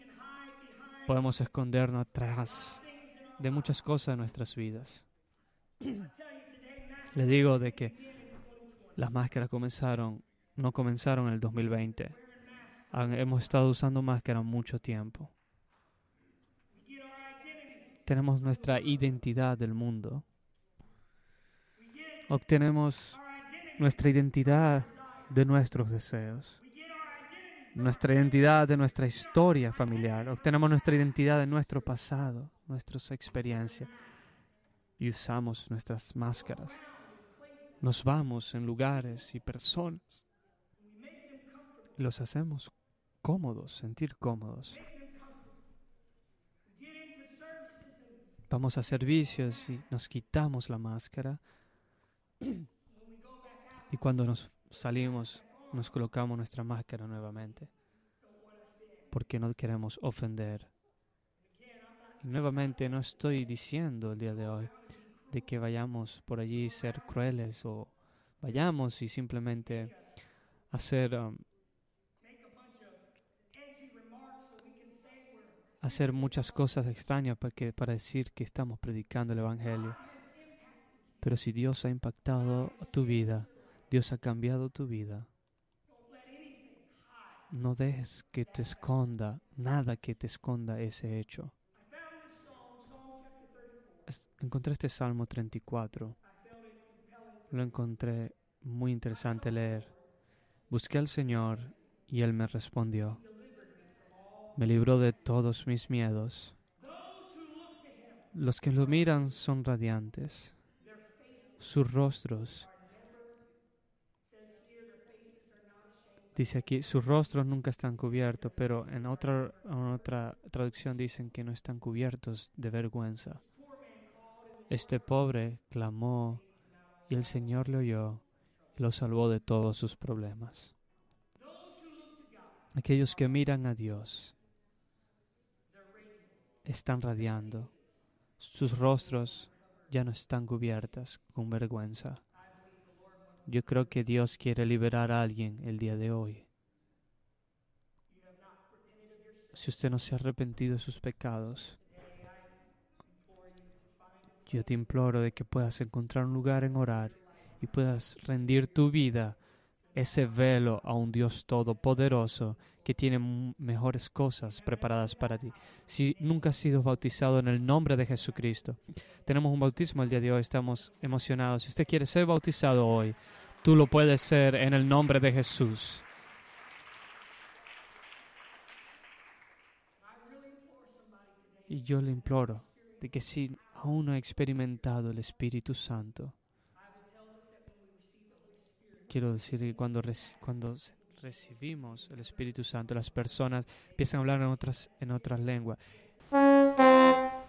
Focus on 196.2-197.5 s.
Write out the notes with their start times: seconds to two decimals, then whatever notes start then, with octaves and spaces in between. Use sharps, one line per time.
196.33 C#4
196.79 C4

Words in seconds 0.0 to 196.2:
Podemos escondernos atrás de muchas cosas en nuestras vidas. Le digo de que las máscaras comenzaron, no comenzaron en el 2020. hemos estado usando máscaras mucho tiempo tenemos nuestra identidad del mundo. Obtenemos nuestra identidad de nuestros deseos, nuestra identidad de nuestra historia familiar, obtenemos nuestra identidad de nuestro pasado, nuestras experiencias y usamos nuestras máscaras. Nos vamos en lugares y personas los hacemos cómodos, sentir cómodos. vamos a servicios y nos quitamos la máscara. Y cuando nos salimos, nos colocamos nuestra máscara nuevamente. Porque no queremos ofender. Nuevamente no estoy diciendo el día de hoy de que vayamos por allí ser crueles o vayamos y simplemente hacer um, hacer muchas cosas extrañas para, para decir que estamos predicando el Evangelio. Pero si Dios ha impactado tu vida, Dios ha cambiado tu vida, no dejes que te esconda nada que te esconda ese hecho. Encontré este Salmo 34. Lo encontré muy interesante leer. Busqué al Señor y Él me respondió me libró de todos mis miedos. Los que lo miran son radiantes. Sus rostros, dice aquí, sus rostros nunca están cubiertos, pero en otra, en otra traducción dicen que no están cubiertos de vergüenza. Este pobre clamó y el Señor le oyó y lo salvó de todos sus problemas. Aquellos que miran a Dios están radiando. Sus rostros ya no están cubiertas con vergüenza. Yo creo que Dios quiere liberar a alguien el día de hoy. Si usted no se ha arrepentido de sus pecados, yo te imploro de que puedas encontrar un lugar en orar y puedas rendir tu vida ese velo a un Dios todopoderoso que tiene mejores cosas preparadas para ti. Si nunca has sido bautizado en el nombre de Jesucristo, tenemos un bautismo el día de hoy, estamos emocionados. Si usted quiere ser bautizado hoy, tú lo puedes ser en el nombre de Jesús. Y yo le imploro de que si aún no ha experimentado el Espíritu Santo, quiero decir que cuando, cuando recibimos el Espíritu Santo, las personas empiezan a hablar en otras, en otras lenguas.